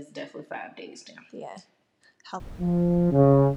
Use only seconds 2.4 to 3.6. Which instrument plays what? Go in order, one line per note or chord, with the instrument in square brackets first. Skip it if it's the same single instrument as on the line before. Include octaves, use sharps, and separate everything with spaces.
[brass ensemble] F3
C#3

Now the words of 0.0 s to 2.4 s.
is definitely five days now. Yeah. How